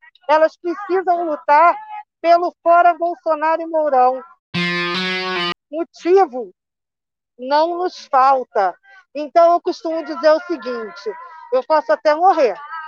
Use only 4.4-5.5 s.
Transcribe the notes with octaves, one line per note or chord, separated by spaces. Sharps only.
F3
F#3
F3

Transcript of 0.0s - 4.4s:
elas precisam lutar pelo fora Bolsonaro e Mourão.